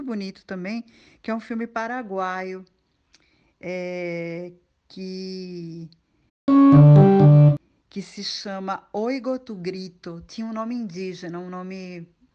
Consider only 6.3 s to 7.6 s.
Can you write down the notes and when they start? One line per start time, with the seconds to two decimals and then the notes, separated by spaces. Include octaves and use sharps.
6.48 C#4
6.72 D3
6.96 G3
7.20 D3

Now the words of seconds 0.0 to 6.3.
bonito também, que é um filme paraguaio, é, que